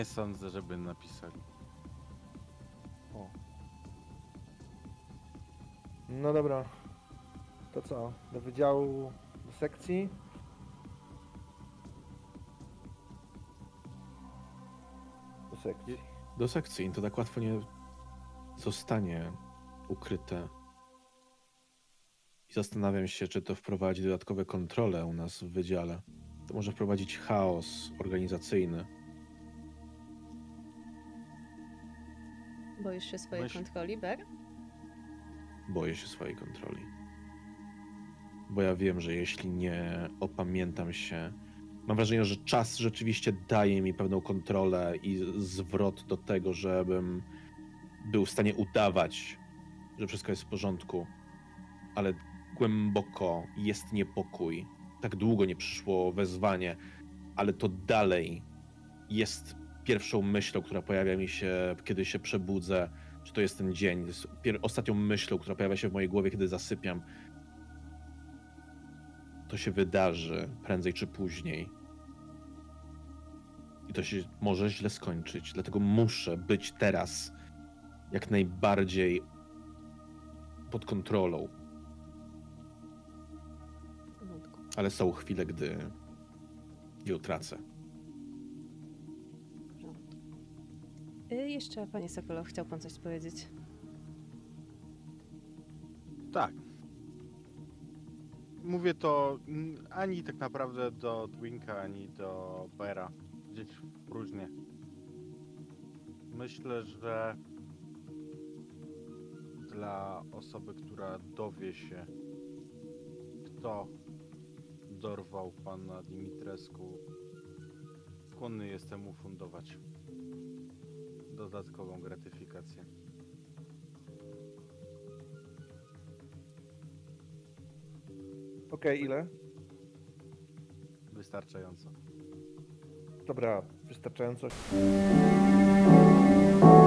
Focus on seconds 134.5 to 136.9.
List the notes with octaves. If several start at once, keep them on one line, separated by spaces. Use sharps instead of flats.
G2 G3
E3 A3 C#4 F#4
G2
E3 A3 C#4 F#4
G2
E3 A3 C#4 F#4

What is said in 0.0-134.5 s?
sądzę, żeby napisali. O. No dobra. To co? Do wydziału, do sekcji? Do sekcji. Do sekcji to tak łatwo nie zostanie ukryte. I zastanawiam się, czy to wprowadzi dodatkowe kontrole u nas w wydziale. To może wprowadzić chaos organizacyjny. Boisz się swojej Myśl- kontroli, Ber? Boję się swojej kontroli. Bo ja wiem, że jeśli nie opamiętam się, mam wrażenie, że czas rzeczywiście daje mi pewną kontrolę i zwrot do tego, żebym był w stanie udawać, że wszystko jest w porządku, ale głęboko jest niepokój. Tak długo nie przyszło wezwanie, ale to dalej jest pierwszą myślą, która pojawia mi się, kiedy się przebudzę, czy to jest ten dzień. Jest ostatnią myślą, która pojawia się w mojej głowie, kiedy zasypiam. To się wydarzy prędzej czy później. I to się może źle skończyć. Dlatego muszę być teraz jak najbardziej pod kontrolą. Ale są chwile, gdy je utracę. Jeszcze, panie Sokolow, chciał pan coś powiedzieć? Tak. Mówię to ani tak naprawdę do Dwinka, ani do Bera. Gdzieś w próżnię. Myślę, że dla osoby, która dowie się, kto dorwał pana Dimitrescu, skłonny jestem ufundować dodatkową gratyfikację. Okej, ile? Wystarczająco. Dobra, wystarczająco